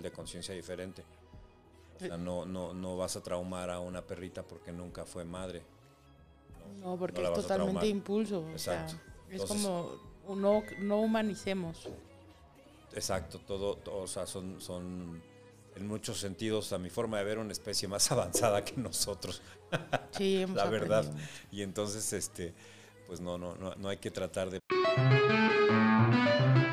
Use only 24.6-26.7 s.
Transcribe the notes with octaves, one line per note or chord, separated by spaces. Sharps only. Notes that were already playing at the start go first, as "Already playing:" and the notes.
F#4
E5
C3
G#4
A3
G#4
A2
A#2
B3
D5
C3
E4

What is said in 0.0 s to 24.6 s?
de conciencia diferente. O sea, no, no, no vas a traumar a una perrita porque nunca fue madre. No, porque la es totalmente impulso. o Exacto. sea, es Entonces- como no, no humanicemos. Exacto, todo, todo, o sea, son, son en muchos sentidos, a mi forma de ver, una especie más avanzada que nosotros. Sí, hemos la verdad. aprendido. Y entonces, este, pues no, no, no, no hay que tratar de